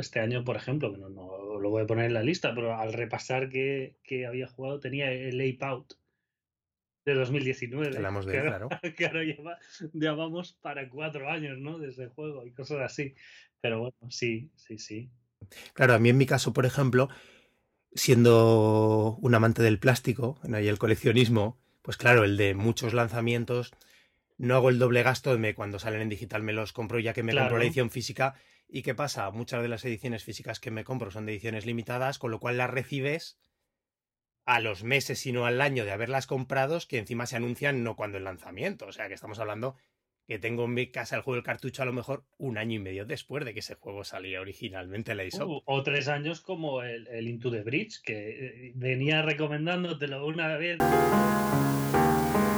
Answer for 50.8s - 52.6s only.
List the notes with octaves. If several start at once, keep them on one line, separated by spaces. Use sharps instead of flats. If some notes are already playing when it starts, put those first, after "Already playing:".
Already playing: D#2 C#3 F4 G4
F4 G#4
G#3
C#3
D#2 G4
G#3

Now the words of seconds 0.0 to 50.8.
Este año, por ejemplo, que no, no, lo voy a poner en la lista, pero al repasar que, que había jugado tenía el Ape Out, de 2019. Hablamos de que, claro. Que ahora lleva, ya vamos para cuatro años, ¿no? De ese juego y cosas así. Pero bueno, sí, sí, sí. Claro, a mí en mi caso, por ejemplo, siendo un amante del plástico ¿no? y el coleccionismo, pues claro, el de muchos lanzamientos, no hago el doble gasto de cuando salen en digital me los compro ya que me claro. compro la edición física. ¿Y qué pasa? Muchas de las ediciones físicas que me compro son de ediciones limitadas, con lo cual las recibes a los meses, sino al año de haberlas comprado, que encima se anuncian no cuando el lanzamiento. O sea, que estamos hablando que tengo en mi casa el juego del cartucho a lo mejor un año y medio después de que ese juego salía originalmente en la ISO. Uh, o tres años como el, el, Into the Bridge, que venía recomendándotelo una vez